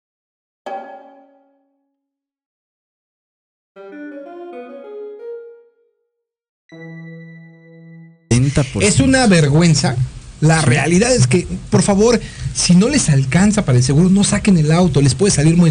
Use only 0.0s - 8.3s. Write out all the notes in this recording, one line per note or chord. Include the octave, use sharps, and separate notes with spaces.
C#4 G5
G3
D4
C#4
F4
B3
C#4
G#4
A#4
E3 B6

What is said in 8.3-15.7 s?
70%. Es una vergüenza. La realidad es que, por favor, si no les alcanza para el seguro, no saquen el auto, les puede salir muy